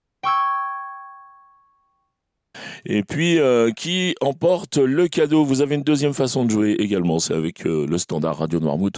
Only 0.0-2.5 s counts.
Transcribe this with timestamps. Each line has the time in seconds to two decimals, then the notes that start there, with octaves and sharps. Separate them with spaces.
0.23 G5 C#6 E6 G#6